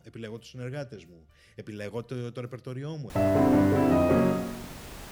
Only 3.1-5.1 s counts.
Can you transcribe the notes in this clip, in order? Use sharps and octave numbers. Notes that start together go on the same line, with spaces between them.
G2 E5
D3 G3 C4 E4
G2
D3 G3 C4 E4
F2 D#5
C#3 F#3 A#3 C#4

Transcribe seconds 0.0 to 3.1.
Επιλέγω τους συνεργάτες μου. Επιλέγω το, το ρεπερτοριό μου.